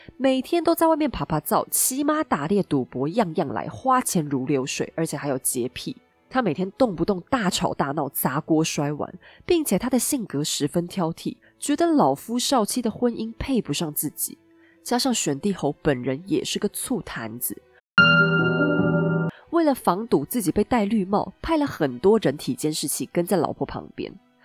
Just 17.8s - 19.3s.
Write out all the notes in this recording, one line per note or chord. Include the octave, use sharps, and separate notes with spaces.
E2 F6
G3
B2
D4
E2
G3